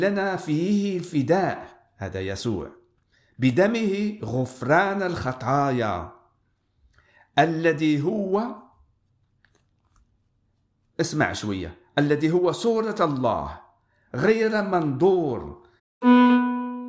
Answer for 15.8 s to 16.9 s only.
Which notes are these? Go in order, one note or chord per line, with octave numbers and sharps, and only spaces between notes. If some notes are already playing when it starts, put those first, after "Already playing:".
B3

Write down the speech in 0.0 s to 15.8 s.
لنا فيه الفداء هذا يسوع. بدمه غفران الخطايا. الذي هو اسمع شوية. الذي هو صورة الله غير منظور